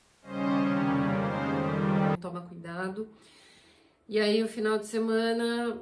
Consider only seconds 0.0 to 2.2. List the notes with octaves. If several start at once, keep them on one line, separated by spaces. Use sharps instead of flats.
D#2 C#3 G3 C#4 C5 D#5
C3 D#3 G3 C#4
F2 C#3 G3 A#3 C#5
C#3 G#3 D#4 C5
F2 D#3 G3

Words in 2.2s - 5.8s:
toma cuidado. E aí, o final de semana,